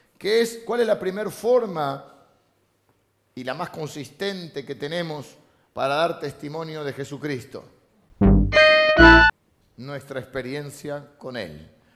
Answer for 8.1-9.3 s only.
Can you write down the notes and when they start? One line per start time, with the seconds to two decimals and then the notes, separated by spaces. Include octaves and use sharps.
8.21 G#1 G2
8.53 D#5 G6 C7
8.99 A#1 E4 A5 F#6